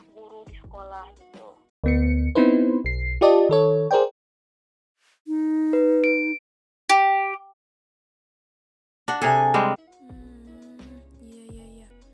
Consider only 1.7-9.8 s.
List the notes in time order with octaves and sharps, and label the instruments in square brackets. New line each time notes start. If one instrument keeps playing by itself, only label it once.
[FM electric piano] D2 B3 C#7
B3 C4 D#4 E4 B4 C5
B1 C7
F4 G4 D5 D#5 A5
D#3 A4 C#5
G#4 A#4 C5 D5 G5
[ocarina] D#4
[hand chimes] B4
D7
[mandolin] G4
[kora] D4 F#5 [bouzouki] F#4
[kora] C3 G#4 A4 [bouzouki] G#5
[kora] G3 G#3 C4